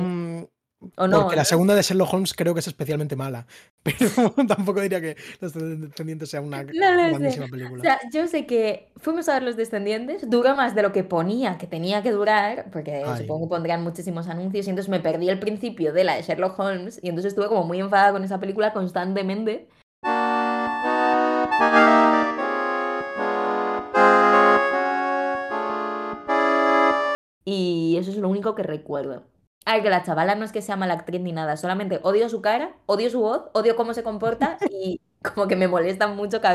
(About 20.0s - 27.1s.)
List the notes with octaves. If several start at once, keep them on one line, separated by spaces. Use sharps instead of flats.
A#3 D4 F#4 A5
B3 D#4 F#4
A5
A#3 D#4 G4 G#5
F5
E5
D5
C4 F4 G#4 C#5
G#3 B3 D4 F4 G#4
G#3 C4 F4 G#4 C5
C#5
C#4 F#4
A3 D4 F4 G#4
C#4 E4 G#4 D5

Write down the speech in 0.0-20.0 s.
Mm, ¿O no? porque la segunda de Sherlock Holmes creo que es especialmente mala. Pero tampoco diría que Los Descendientes sea una No lo sé. grandísima O película. sea, yo sé que fuimos a ver Los Descendientes, duró más de lo que ponía que tenía que durar, porque Ay. supongo que pondrían muchísimos anuncios, y entonces me perdí el principio de la de Sherlock Holmes, y entonces estuve como muy enfadada con esa película constantemente,